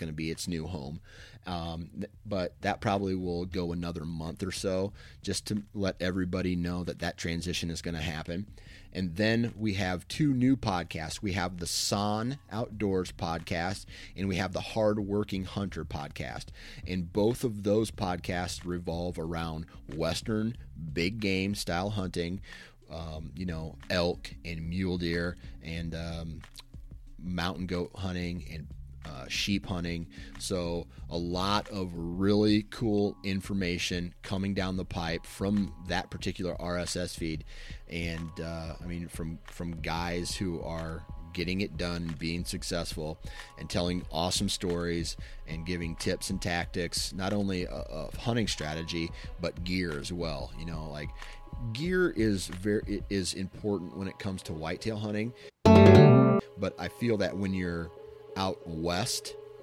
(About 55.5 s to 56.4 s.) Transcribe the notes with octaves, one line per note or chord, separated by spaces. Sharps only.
F#2 A3
G3
G2 F#3
D3 G3
B2
C3